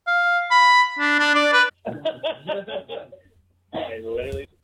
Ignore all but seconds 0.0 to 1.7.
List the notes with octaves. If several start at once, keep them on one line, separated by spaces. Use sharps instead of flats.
F5
B5
D4
D4
D5
B4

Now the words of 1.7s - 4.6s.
I literally.